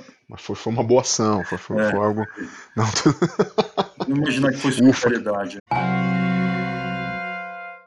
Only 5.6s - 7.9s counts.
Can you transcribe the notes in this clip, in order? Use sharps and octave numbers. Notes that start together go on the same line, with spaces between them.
C2 F#3 F#4 B4 C5 F5 F#5 G#5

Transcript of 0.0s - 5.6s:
mas foi, foi uma boa ação, foi, foi, é. foi algo. Não, não imaginar que fosse solidariedade.